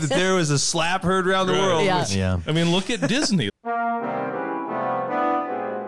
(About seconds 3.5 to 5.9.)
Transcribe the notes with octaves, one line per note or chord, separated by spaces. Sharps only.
A#3
C3 D#3 G3 A3 B3 C4
E3 G#3 C#4 G4 B4
C3 F3 G3 A3 B3
B3 D4 E4 B4
A#2 G#3 B3 C4 F#4 G4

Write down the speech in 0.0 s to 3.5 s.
that there was a slap heard around the Right. world. Yeah. which- yeah. I mean, look at Disney.